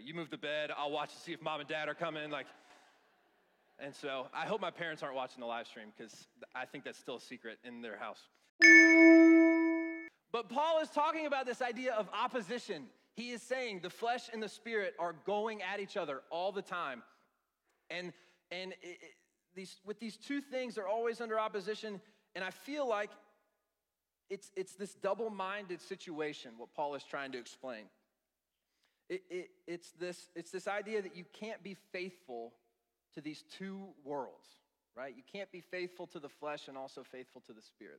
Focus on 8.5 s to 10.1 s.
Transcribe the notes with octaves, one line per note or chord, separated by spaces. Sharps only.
E4 A6 C#7